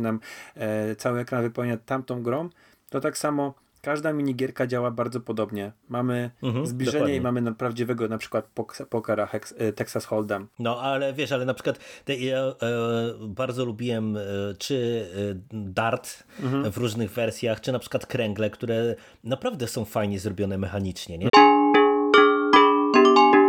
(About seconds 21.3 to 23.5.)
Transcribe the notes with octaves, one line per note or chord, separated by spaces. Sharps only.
D4 G#4 G#5 C6
D4 G#4
D4 G#4 D6 F6
D4 G#4 B5 D6
B3 D4 G4 C6
D6
G#5 C6
D4 G4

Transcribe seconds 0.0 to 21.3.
nam e, cały ekran wypełnia tamtą grą, to tak samo każda minigierka działa bardzo podobnie. Mamy mhm, zbliżenie dokładnie. i mamy prawdziwego na przykład pokera e, Texas Hold'em. No ale wiesz, ale na przykład ja e, bardzo lubiłem e, czy e, dart mhm. w różnych wersjach, czy na przykład kręgle, które naprawdę są fajnie zrobione mechanicznie, nie?